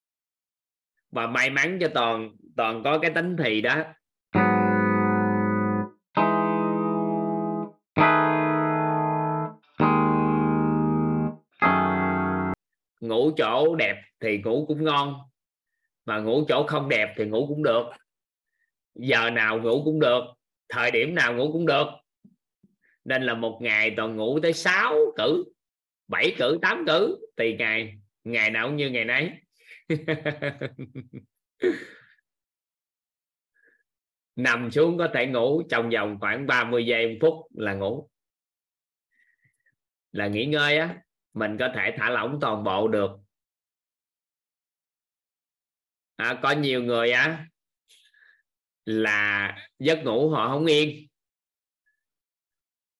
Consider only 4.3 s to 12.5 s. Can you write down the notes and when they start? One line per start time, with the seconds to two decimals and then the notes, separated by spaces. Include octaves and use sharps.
4.35 G#2 F#3 B3
6.17 E3 G#3 D#4
7.98 D#3 A3 D#4 G#4 B4
9.80 D#2 D#3 G#3
11.62 F#2 D#3 A3 C#4 G#4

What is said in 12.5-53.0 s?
Ngủ chỗ đẹp thì ngủ cũng ngon. Mà ngủ chỗ không đẹp thì ngủ cũng được giờ nào ngủ cũng được thời điểm nào ngủ cũng được. Nên là một ngày toàn ngủ tới 6 cử 7 cử 8 cử tùy ngày ngày nào cũng như ngày nấy. Nằm xuống có thể ngủ trong vòng khoảng 30 giây phút là ngủ. Là nghỉ ngơi á mình có thể thả lỏng toàn bộ được. À, có nhiều người á là giấc ngủ họ không yên.